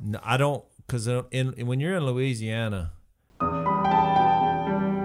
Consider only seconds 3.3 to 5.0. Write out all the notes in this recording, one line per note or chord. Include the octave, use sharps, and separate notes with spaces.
E2 D#6
G3 B5
G5
E2 A5
B2 G5
E2
G3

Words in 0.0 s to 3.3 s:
No, I don't because in, in when you're in Louisiana,